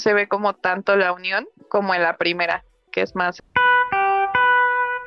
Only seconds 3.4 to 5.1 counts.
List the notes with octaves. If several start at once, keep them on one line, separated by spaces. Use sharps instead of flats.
B4
G4
B4